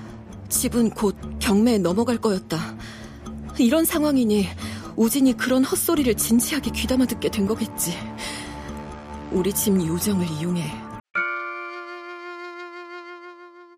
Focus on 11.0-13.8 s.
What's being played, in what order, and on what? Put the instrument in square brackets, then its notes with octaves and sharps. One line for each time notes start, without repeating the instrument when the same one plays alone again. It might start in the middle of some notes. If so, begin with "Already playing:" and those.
[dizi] F4 [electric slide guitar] D5 [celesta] F6 F#6 C#7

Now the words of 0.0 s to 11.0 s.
집은 곧 경매에 넘어갈 거였다. 이런 상황이니 우진이 그런 헛소리를 진지하게 귀담아 듣게 된 거겠지. 우리 집 요정을 이용해